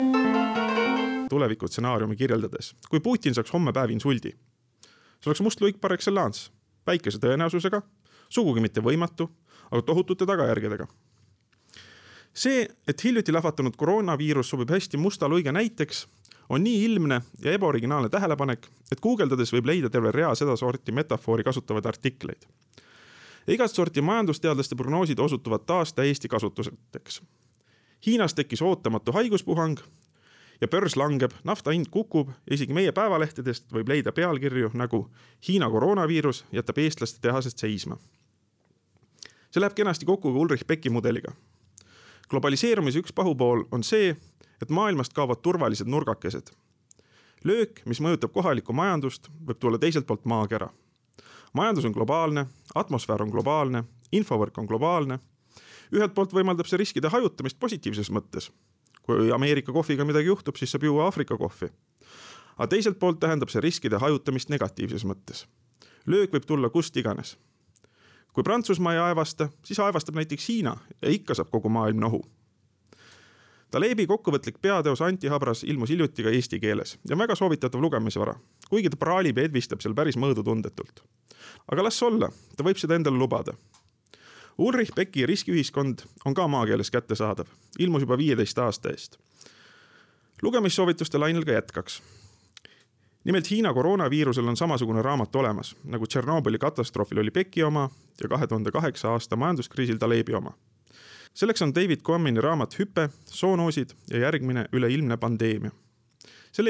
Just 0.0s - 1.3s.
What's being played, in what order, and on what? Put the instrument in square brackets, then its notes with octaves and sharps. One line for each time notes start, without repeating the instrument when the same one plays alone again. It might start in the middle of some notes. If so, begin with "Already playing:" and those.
Already playing: [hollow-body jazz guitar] C4
[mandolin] A4 C5
[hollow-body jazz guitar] A3
[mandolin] F4 A4
[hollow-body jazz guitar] A3 [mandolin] F#4 A#4
[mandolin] C5
F#4 A#4
[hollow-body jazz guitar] C4
[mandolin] A4 C5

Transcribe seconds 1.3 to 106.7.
tulevikutsenaariumi kirjeldades, kui Putin saaks homme päev insuldi. see oleks must luik par excellence, väikese tõenäosusega, sugugi mitte võimatu, aga tohutute tagajärgedega. See, et hiljuti lahvatanud koroonaviirus sobib hästi musta luige näiteks, on nii ilmne ja ebaoriginaalne tähelepanek, et guugeldades võib leida terve rea sedasorti metafoori kasutavaid artikleid ja igat sorti majandusteadlaste prognoosid osutuvad taas täiesti kasutuseks. Hiinas tekkis ootamatu haiguspuhang ja börs langeb, nafta hind kukub ja isegi meie päevalehtedest võib leida pealkirju nagu Hiina koroonaviirus jätab eestlaste tehased seisma. see läheb kenasti kokku ka Ulrich Becki mudeliga. globaliseerumise üks pahupool on see, et maailmast kaovad turvalised nurgakesed. löök, mis mõjutab kohalikku majandust, võib tulla teiselt poolt maakera majandus on globaalne, atmosfäär on globaalne, infovõrk on globaalne. ühelt poolt võimaldab see riskide hajutamist positiivses mõttes. kui Ameerika kohviga midagi juhtub, siis saab juua Aafrika kohvi. aga teiselt poolt tähendab see riskide hajutamist negatiivses mõttes. löök võib tulla kust iganes. kui Prantsusmaa ei aevasta, siis aevastab näiteks Hiina ja ikka saab kogu maailm nohu Talebi kokkuvõtlik peateos Antihabras ilmus hiljuti ka eesti keeles ja on väga soovitatav lugemisvara, kuigi ta praalib ja edvistab seal päris mõõdutundetult. aga las olla, ta võib seda endale lubada. Ulrich Becki Riskiühiskond on ka maakeeles kättesaadav, ilmus juba viieteist aasta eest. lugemissoovituste lainel ka jätkaks. nimelt Hiina koroonaviirusel on samasugune raamat olemas, nagu Tšernobõli katastroofil oli Becki oma ja kahe tuhande kaheksa aasta majanduskriisil Talebi oma selleks on David Quammini raamat Hüpe, soonoosid ja järgmine üleilmne pandeemia. selle